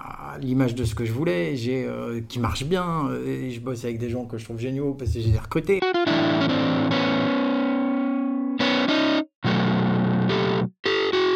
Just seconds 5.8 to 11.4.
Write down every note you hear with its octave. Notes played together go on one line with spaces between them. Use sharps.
F#4
F4
A2 E3 A3 D4 E4
C#4
C4 D4
B3 C#4
B3 C#4
C#4 D#4
B2 F#3 A3
G4 A4
G4 A4
F#4 G#4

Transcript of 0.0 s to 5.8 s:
l'image de ce que je voulais, j'ai, euh, qui marche bien, et je bosse avec des gens que je trouve géniaux parce que j'ai recrutés.